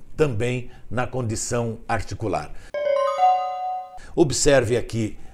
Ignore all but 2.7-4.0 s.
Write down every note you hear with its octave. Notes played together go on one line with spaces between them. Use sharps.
D5
C#5
C6
D#6
F#5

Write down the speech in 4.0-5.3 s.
Observe aqui